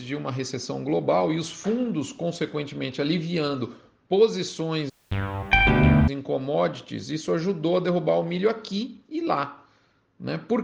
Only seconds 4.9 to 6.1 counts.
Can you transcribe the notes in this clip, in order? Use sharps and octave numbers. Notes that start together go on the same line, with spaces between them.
G2
G1 G5
D2 B2 G4
D#2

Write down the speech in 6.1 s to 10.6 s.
em commodities, isso ajudou a derrubar o milho aqui e lá. Né? Por